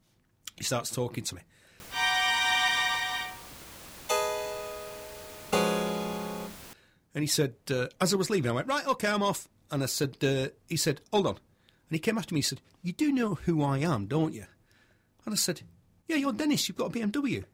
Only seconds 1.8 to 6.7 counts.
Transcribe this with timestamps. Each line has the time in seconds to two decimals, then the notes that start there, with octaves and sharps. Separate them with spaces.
1.93 F#5 A#5 B5 D6 G6 A#6
4.09 G#4 B4 D#5 A5 B5
5.53 F3 G#3 C#4 F#4 G#4 B4